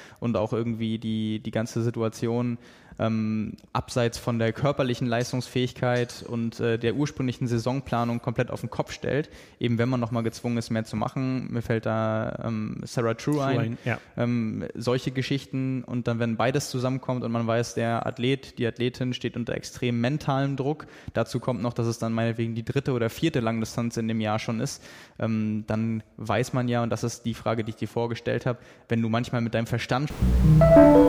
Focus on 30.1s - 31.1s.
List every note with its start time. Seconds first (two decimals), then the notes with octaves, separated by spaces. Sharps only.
30.22 B1
30.44 D#3
30.61 E5
30.76 D4
30.95 B4